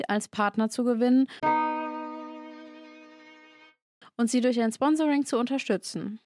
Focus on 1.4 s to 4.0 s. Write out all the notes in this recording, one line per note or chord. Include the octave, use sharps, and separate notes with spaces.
B3 D#4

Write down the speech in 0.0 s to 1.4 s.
als Partner zu gewinnen